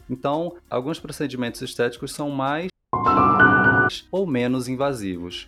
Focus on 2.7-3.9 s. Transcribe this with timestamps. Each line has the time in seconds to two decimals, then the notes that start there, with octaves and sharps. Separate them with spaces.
2.93 C6
3.06 E6
3.17 D6
3.40 F#6
3.64 F#6